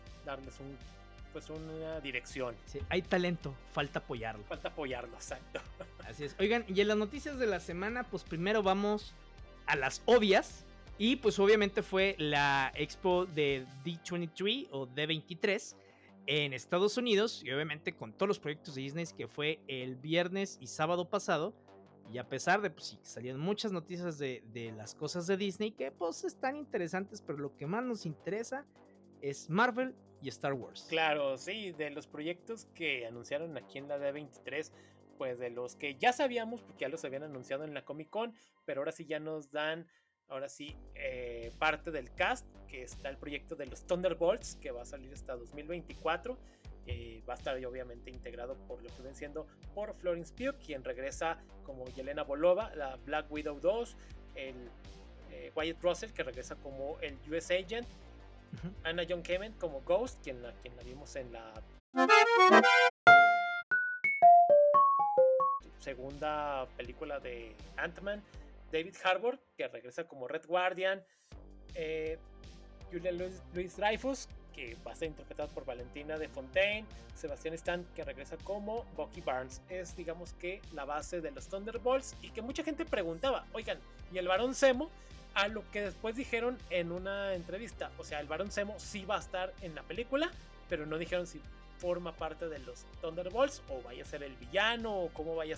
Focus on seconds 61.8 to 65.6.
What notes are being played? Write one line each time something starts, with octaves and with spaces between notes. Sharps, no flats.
C4 F4
G#4 A4 F5 G#5 A5
A#4
F#4 C#6
A3 A#3 E4 G4 C5 D#5
B4 F5 G5
F5
F#6
C#7
F5
D5
C#6
G#5
C5
C#6